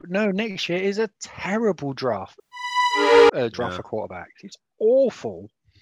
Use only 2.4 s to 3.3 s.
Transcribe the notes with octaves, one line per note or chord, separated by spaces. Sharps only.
B5
D4 G#4 A#4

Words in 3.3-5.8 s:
Uh, draft yeah. for quarterbacks. It's awful.